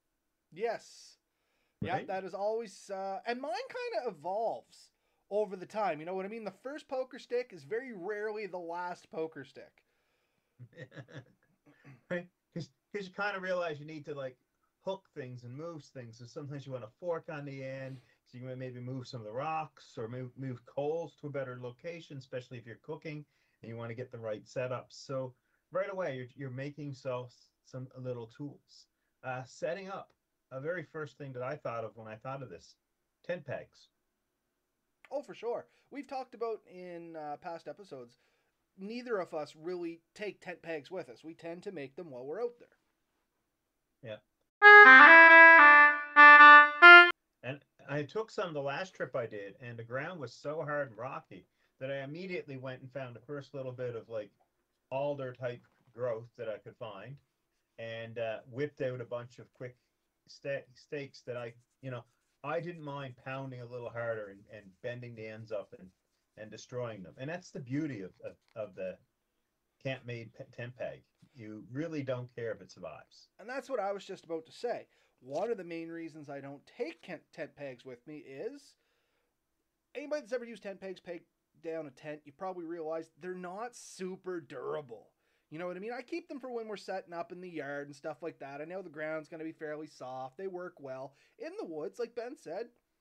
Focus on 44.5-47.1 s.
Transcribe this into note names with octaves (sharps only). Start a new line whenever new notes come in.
G#4
C4
D4
E4
E4
D4
D4
D4
F4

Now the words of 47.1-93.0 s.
and I took some the last trip I did, and the ground was so hard and rocky that I immediately went and found the first little bit of like alder type growth that I could find, and uh, whipped out a bunch of quick st- stakes that I, you know, I didn't mind pounding a little harder and, and bending the ends up and, and destroying them. And that's the beauty of, of, of the camp made tent peg. You really don't care if it survives. And that's what I was just about to say. One of the main reasons I don't take tent pegs with me is anybody that's ever used tent pegs, peg down a tent, you probably realize they're not super durable. You know what I mean? I keep them for when we're setting up in the yard and stuff like that. I know the ground's going to be fairly soft. They work well. In the woods, like Ben said,